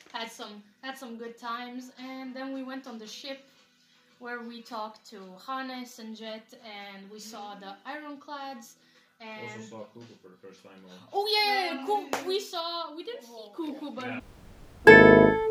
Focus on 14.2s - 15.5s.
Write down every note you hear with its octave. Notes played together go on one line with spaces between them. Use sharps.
G#1 A#3 E4 A4 G#6 A6 C#7